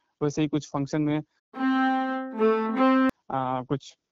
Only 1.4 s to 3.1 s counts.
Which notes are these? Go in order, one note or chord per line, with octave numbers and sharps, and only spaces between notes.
C4
A3
C4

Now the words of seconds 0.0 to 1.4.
वैसे ही कुछ फ़ंक्शन में